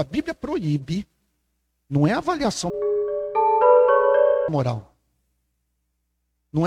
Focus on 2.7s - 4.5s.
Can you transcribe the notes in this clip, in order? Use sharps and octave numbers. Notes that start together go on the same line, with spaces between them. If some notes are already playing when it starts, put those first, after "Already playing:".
Already playing: G#4 D5
G#4
D5
G#4 A4 A5
B4 D5 B5
G#4 C#5 C#6
D5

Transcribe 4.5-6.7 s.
moral. Não